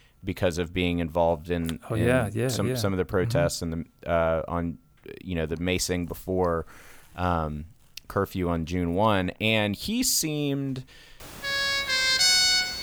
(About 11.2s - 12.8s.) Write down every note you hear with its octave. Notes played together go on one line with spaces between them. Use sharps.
C#5
C5
F#5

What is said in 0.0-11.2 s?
because of being involved in, Oh, in yeah, yeah, some yeah. Mm-hmm. some of the protests and the uh, on you know the macing before um, curfew on June one, and he seemed